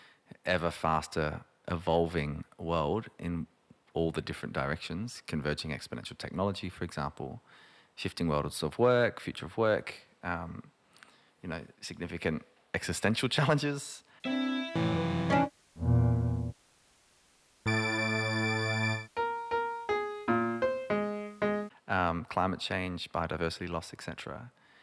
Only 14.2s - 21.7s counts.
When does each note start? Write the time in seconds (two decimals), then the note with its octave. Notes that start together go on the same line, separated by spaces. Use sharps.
14.25 C4 D4 E4 E5
14.76 F2 A2 C3 E3 C#4
14.93 F#2 B4
15.30 C#4 D4
15.79 E2 A#2
17.66 A2 A6 D7
19.17 A#4
19.51 A#4
19.89 G#4
20.28 A#2
20.62 C5
20.90 G#3
21.42 G#3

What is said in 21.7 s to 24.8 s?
um, climate change, biodiversity loss, etc